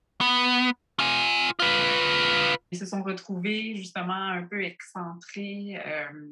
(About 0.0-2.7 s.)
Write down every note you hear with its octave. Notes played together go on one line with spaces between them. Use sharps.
B3
F4 G#5
F4 B4